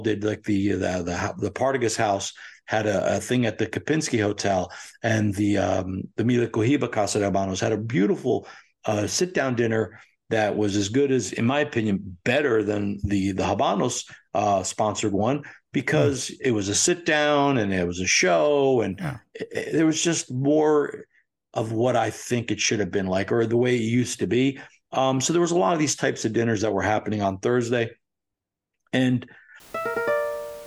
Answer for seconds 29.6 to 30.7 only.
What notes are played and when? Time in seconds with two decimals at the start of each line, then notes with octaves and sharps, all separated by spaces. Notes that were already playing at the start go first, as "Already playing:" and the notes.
29.74 E5
29.85 A#4
29.96 A#4
30.07 D5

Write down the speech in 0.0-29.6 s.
did like the the the, the Partagas house had a, a, thing at the Kempinski Hotel and the um, the Melia Cohiba Casa de Habanos had a beautiful uh, sit down dinner that was as good as, in my opinion, better than the the Habanos uh, sponsored one because mm. it was a sit down and it was a show and yeah. it, it, there was just more of what I think it should have been like or the way it used to be. Um, so there was a lot of these types of dinners that were happening on Thursday. And,